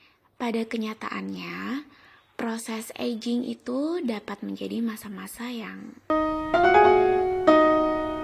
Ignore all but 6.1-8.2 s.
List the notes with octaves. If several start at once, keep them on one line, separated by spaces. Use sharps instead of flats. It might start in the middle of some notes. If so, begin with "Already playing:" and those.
Already playing: D#4 D#5
F4 F5
F#4 F#5
G#4 G#5
F#4 F#5
D#4 D#5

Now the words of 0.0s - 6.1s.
pada kenyataannya, proses aging itu dapat menjadi masa-masa yang